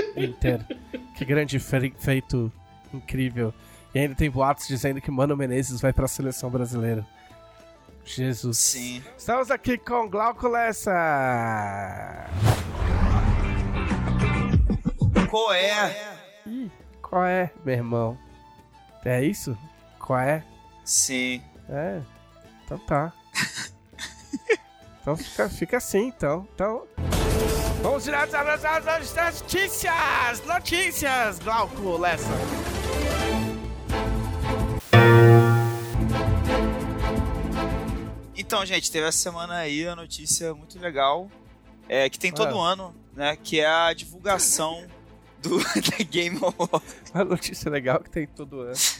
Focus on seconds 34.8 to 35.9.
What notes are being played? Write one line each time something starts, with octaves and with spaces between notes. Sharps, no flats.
A#2